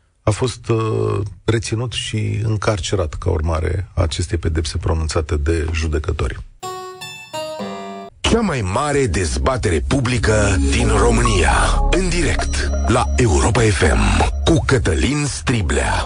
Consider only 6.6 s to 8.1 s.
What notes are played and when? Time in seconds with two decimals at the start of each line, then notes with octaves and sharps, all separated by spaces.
6.63 F#4
7.01 A5
7.34 D#4
7.59 G2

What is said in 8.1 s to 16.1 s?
Cea mai mare dezbatere publică din România. În direct la Europa FM cu Cătălin Striblea.